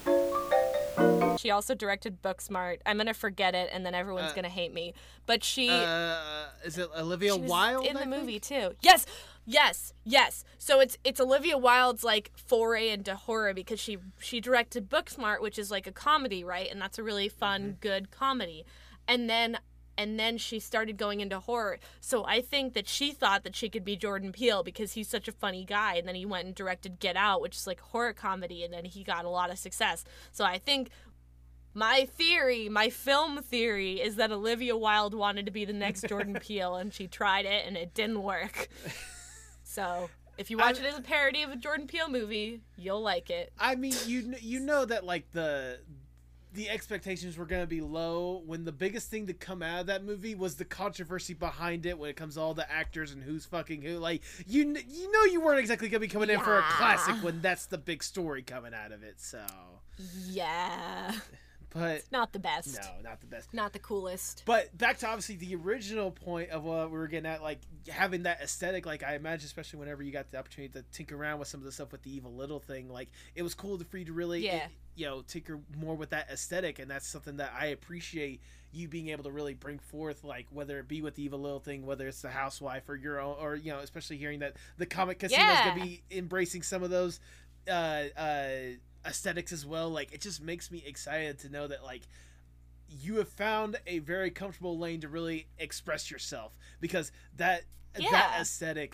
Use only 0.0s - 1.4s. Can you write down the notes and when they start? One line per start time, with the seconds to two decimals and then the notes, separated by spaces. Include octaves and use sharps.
0.06 D4 F4 C#5 E5
0.32 C#6 D6
0.51 C5 D5 E5 G5
0.74 D5
0.97 F3 A#3 D#4 F4 A#4 D5
1.21 D4 G4 B4 F5 C6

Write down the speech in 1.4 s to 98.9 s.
She also directed Booksmart. I'm gonna forget it, and then everyone's gonna hate me. But she, uh, is it Olivia Wilde in I the think? movie too. Yes, yes, yes. So it's it's Olivia Wilde's like foray into horror because she she directed Booksmart, which is like a comedy, right? And that's a really fun, Mm-hmm. good comedy. And then and then she started going into horror. So I think that she thought that she could be Jordan Peele because he's such a funny guy. And then he went and directed Get Out, which is like horror comedy, and then he got a lot of success. So I think my theory, my film theory, is that Olivia Wilde wanted to be the next Jordan Peele, and she tried it, and it didn't work. So if you watch I- it as a parody of a Jordan Peele movie, you'll like it. I mean, you you know that like the the expectations were going to be low when the biggest thing to come out of that movie was the controversy behind it when it comes to all the actors and who's fucking who. Like you you know you weren't exactly going to be coming in for a classic when that's the big story coming out of it. So, Yeah, but not the best, no, not the best. not the coolest. But back to obviously the original point of what we were getting at, like having that aesthetic. Like I imagine, especially whenever you got the opportunity to tinker around with some of the stuff with the evil little thing, like it was cool to for you to really, Yeah. you know, tinker more with that aesthetic, and that's something that I appreciate you being able to really bring forth. Like whether it be with the evil little thing, whether it's the housewife or your own, or you know, especially hearing that the comic casino is Yeah. gonna be embracing some of those uh, uh, aesthetics as well. Like it just makes me excited to know that like you have found a very comfortable lane to really express yourself because that that aesthetic